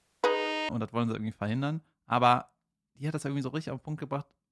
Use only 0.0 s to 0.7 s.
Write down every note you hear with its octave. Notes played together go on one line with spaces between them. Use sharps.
D#4 G#4 B4